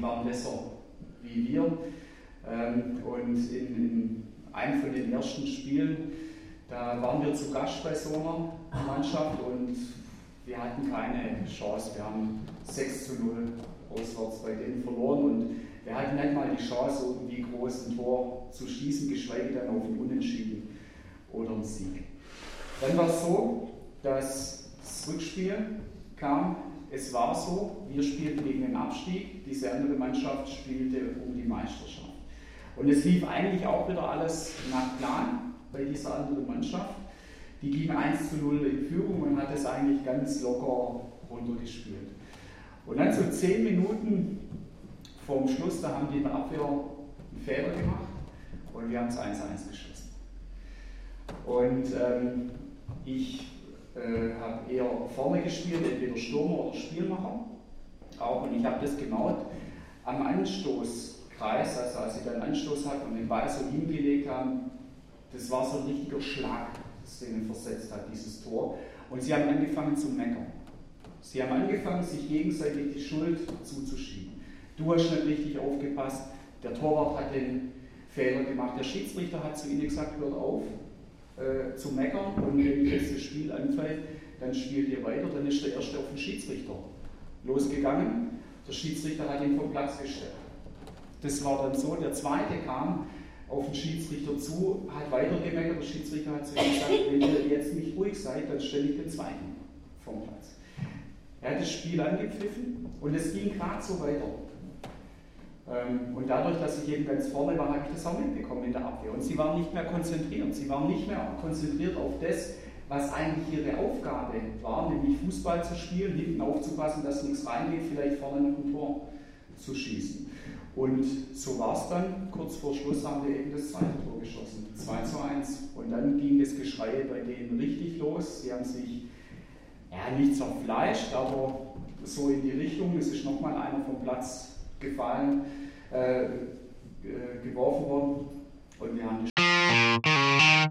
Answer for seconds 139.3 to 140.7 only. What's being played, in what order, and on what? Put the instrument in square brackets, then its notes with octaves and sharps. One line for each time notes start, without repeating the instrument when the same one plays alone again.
[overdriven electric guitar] F3
A#2
D#3
C#3
D#3